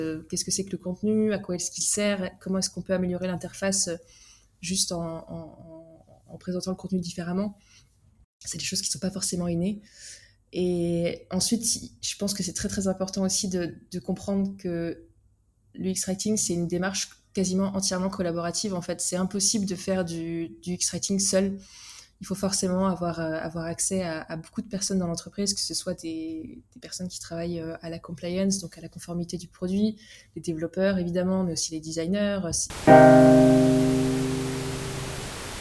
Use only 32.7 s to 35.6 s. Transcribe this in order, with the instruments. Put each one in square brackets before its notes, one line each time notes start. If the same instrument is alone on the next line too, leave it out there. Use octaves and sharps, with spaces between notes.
[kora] C3 D#3